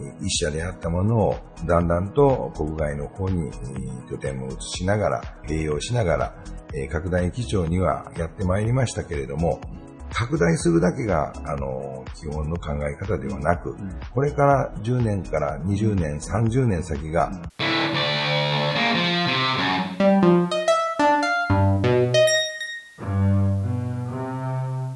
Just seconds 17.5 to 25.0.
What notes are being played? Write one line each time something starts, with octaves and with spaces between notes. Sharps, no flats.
D3 E4
D2 D5
A#3 G#4
F3
C3
F#2
G3
F3
D#5
E5
D4
F5
G2
B2
D#5
A#6
A#6
G2
B2
C3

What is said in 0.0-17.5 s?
一社であったものをだんだんと国外の方にえー拠点を移しながら、併用しながら、えー拡大基調にはやってまいりましたけれども、拡大するだけが、あの、基本の考え方ではなく、これから10年から20年、30年先が、